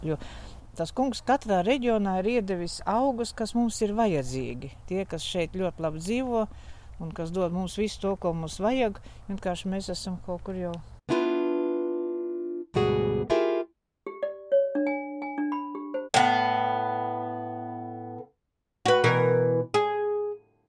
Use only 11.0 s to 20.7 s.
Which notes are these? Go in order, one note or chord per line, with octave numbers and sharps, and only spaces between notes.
B3 D4 E4 F4 G4 B4
D2 G#2 B2 G3 F#4 G#4
E4 F4 G4 G#4 A#4 E5
G4
D5
C#5
D4
G#5
G#5
D4
B5
G4
C5
A2 B3
F#4 B4
B2 E3 A#4
G#4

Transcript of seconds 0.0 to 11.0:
Jo tas kungs katrā reģionā ir iedevis augus, kas mums ir vajadzīgi. Tie, kas šeit ļoti labi dzīvo un kas dod mums visu to, ko mums vajag, vienkārši mēs esam kaut kur jau